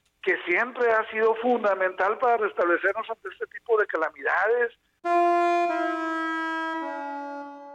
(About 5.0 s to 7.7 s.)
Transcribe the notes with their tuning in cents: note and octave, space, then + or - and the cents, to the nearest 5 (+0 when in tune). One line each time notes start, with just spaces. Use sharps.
F4 -10
E4 -30
C#4 +40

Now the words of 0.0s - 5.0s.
que siempre ha sido fundamental para restablecernos ante este tipo de calamidades,